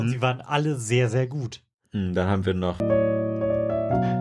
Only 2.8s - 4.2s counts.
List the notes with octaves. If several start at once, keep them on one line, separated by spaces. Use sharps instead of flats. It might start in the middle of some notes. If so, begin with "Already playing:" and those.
Already playing: A2 F#3 D5 D#5
C#5
C#5
D5
E5
B2 F#3 F5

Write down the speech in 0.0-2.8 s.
und sie waren alle sehr, sehr gut. Hm, Dann haben wir noch